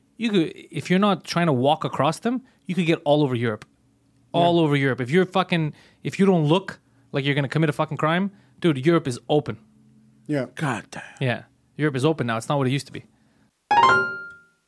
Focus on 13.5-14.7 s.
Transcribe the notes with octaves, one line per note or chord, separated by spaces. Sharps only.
G#5
A#5
C6
F6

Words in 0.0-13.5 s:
you could. If you're not trying to walk across them, you could get all over Europe, all over Europe. If you're fucking, if you don't look like you're gonna commit a fucking crime, dude, Europe is open. yeah. God damn. Yeah, Europe is open now. It's not what it used to be.